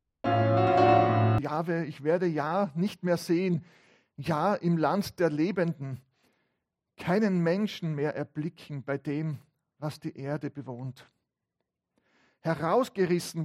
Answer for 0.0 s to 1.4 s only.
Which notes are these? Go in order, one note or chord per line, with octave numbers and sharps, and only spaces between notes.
A2 C#4 F4
F3
F#4
A2 F4
D4 F#4
F4
F3 D4 F#4
A2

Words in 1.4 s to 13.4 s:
Jahwe, ich werde ja nicht mehr sehen, ja im Land der Lebenden, keinen Menschen mehr erblicken bei dem, was die Erde bewohnt. Herausgerissen